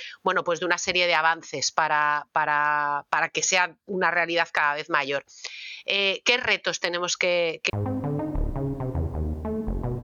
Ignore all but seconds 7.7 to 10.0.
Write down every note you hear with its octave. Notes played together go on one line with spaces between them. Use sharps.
G#2
C4
D3
D#4
D1
C#3
C3
E2
D#2
A3
F#1
B2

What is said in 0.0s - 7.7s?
bueno, pues de una serie de avances para, para, para que sea una realidad cada vez mayor. Eh, ¿Qué retos tenemos que,